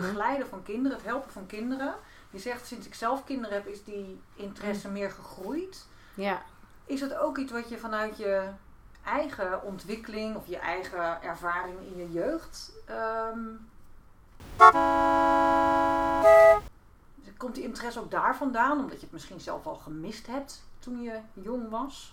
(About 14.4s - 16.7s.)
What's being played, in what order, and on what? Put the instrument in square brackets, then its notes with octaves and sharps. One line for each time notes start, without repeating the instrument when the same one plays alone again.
[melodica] F#4 A4 F5
C#4 E4
[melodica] G#4 [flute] E5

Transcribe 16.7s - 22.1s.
komt die interesse ook daar vandaan? Omdat je het misschien zelf al gemist hebt toen je jong was?